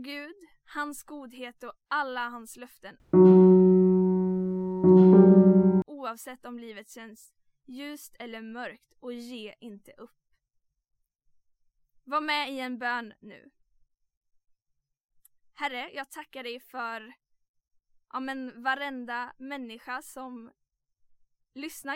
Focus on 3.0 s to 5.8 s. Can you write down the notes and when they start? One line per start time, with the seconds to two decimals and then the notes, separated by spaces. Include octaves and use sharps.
3.13 F#3
4.84 F#3
5.13 G3